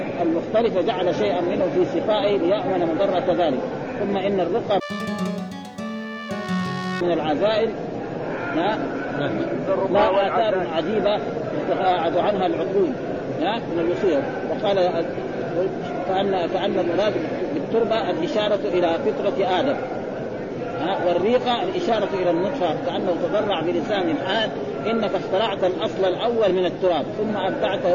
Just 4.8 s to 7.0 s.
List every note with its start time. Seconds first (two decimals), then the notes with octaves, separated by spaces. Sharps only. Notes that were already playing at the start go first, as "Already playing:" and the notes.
Already playing: D5
4.90 G#3
5.00 A3
5.07 G#3
5.18 F#3
5.25 G#3
5.38 B3
5.51 C#4
5.65 B3
5.78 A3 D5
6.31 G#3 F#4
6.48 F#3
6.59 B2
6.65 C#3
6.83 F#3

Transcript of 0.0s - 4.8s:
المختلفة جعل شيئا منه في سقائه ليأمن مضرة ذلك. ثم إن الرقى